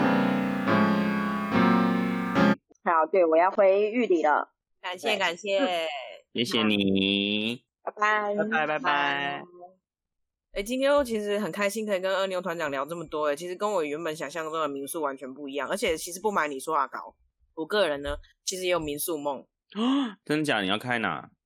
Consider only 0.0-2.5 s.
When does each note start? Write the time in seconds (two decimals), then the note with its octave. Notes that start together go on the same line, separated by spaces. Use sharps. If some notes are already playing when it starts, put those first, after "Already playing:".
Already playing: C#3 E3 G3 A#3 C4 D4
0.67 A2 F3 G#3 C#4
1.52 A#2 F#3 A#3 C4
2.35 C3 F3 G#3 C#4